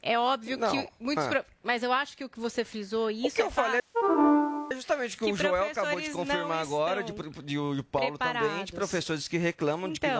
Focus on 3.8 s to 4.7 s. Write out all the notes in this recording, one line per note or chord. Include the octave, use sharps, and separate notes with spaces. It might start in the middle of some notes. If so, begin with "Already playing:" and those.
A#4
G4
E4
D4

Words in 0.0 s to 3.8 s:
É óbvio Não, que muitos. é. pro- Mas eu acho que o que você frisou, isso O que eu é falei